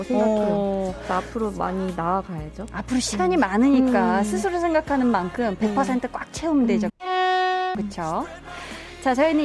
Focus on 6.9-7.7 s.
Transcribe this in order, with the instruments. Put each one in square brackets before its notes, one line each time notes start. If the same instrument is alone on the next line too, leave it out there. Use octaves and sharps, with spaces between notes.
[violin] F#4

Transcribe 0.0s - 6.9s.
생각해요. 어, 앞으로 많이 나아가야죠. 앞으로 시간이 많으니까 음. 스스로 생각하는 만큼 100%꽉 채우면 되죠,